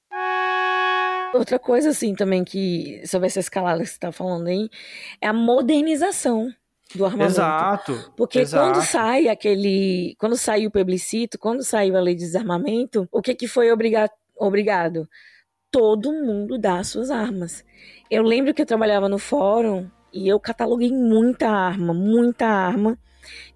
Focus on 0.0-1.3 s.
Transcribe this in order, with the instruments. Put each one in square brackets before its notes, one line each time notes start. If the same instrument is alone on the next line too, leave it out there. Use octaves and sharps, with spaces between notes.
[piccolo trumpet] F#4 [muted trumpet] G#5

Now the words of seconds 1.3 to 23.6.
outra coisa, assim, também que sobre essa escalada que você está falando aí, é a modernização do armamento. Exato. Porque exato. quando sai aquele. Quando saiu o plebiscito, quando saiu a lei de desarmamento, o que, que foi obriga obrigado? Todo mundo dá as suas armas. Eu lembro que eu trabalhava no fórum e eu cataloguei muita arma, muita arma